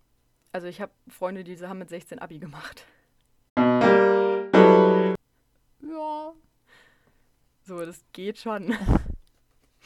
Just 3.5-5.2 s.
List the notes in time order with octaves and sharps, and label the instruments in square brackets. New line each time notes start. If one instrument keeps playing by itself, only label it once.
[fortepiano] B2
G3 A#3
F#3 G3 E4 A4 B4 D#5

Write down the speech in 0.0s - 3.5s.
Also ich habe Freunde, die haben mit 16 Abi gemacht.